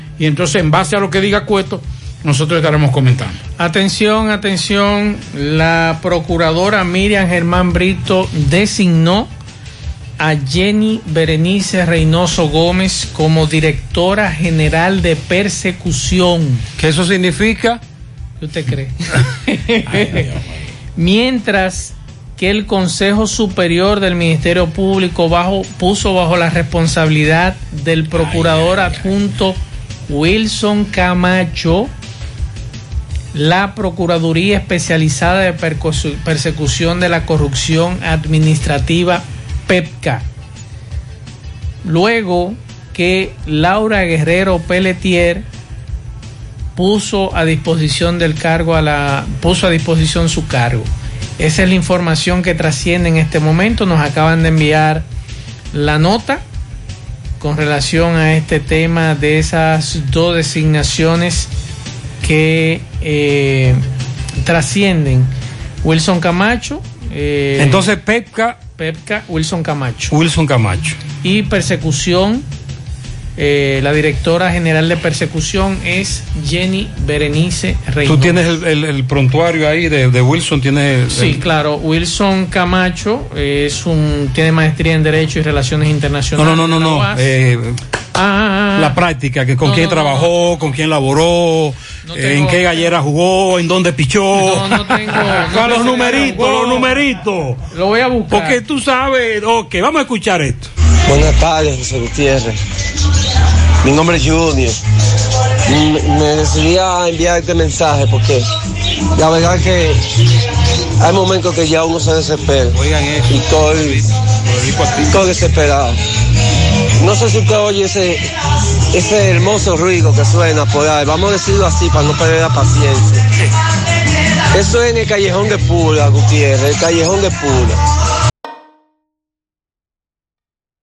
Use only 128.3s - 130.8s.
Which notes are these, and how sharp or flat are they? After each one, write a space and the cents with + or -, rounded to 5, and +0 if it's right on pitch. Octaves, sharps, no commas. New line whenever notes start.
D#4 -20